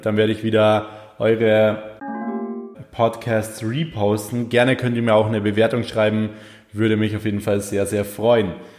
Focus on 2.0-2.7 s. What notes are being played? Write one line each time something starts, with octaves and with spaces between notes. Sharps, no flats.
C#4
A3
F4
A#3
G4